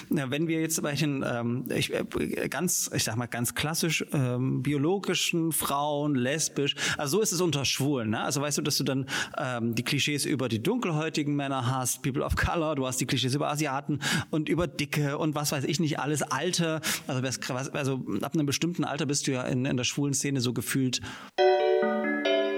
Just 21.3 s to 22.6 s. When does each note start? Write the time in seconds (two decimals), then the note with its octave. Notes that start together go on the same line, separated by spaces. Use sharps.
21.38 F#4 D5 F#5
21.60 A4
21.82 A3
22.04 D4
22.25 G4 C#5 E5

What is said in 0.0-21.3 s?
Wenn wir jetzt bei den ähm, ich, äh, ganz, ich sag mal ganz klassisch ähm, biologischen Frauen, lesbisch, also so ist es unter Schwulen, ne? Also weißt du, dass du dann ähm, die Klischees über die dunkelhäutigen Männer hast, People of Color, du hast die Klischees über Asiaten und über Dicke und was weiß ich nicht alles, Alte. Also, also ab einem bestimmten Alter bist du ja in, in der schwulen Szene so gefühlt,